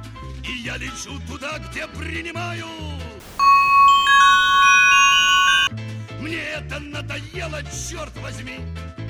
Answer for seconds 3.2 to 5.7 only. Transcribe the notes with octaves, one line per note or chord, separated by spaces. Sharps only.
C#6
G7
G#6
F#6
D#7
F7
F#7
F#7
G6